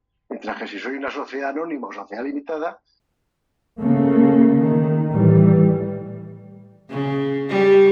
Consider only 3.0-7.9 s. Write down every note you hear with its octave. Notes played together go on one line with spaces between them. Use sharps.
C#3 A3 A#3
D#3
A2 E3 G3
C#3
G3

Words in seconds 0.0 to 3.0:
Mientras que si soy una sociedad anónima o sociedad limitada,